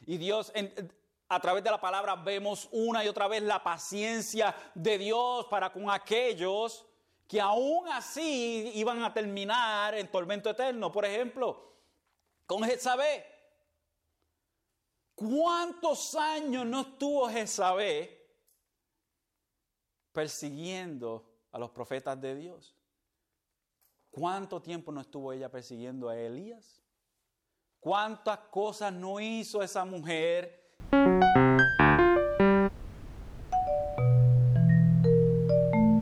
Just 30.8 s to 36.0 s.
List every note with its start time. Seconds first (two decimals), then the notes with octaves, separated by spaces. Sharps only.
30.93 C#4
31.06 F#3
31.22 F#5
31.35 C3
31.59 G6
31.79 D2
31.99 F4
32.16 D5
32.40 G3
33.52 F#5
33.67 D5
33.98 B2
34.56 E3
34.69 A#6
35.04 A#4
35.49 D5
35.73 A3